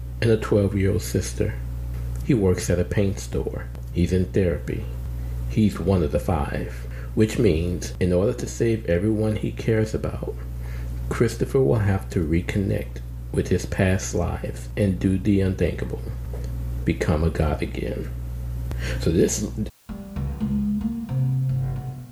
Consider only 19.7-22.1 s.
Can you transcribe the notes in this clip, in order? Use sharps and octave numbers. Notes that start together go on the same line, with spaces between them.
G3
C#2
G#3
A#3
C3
G1
B2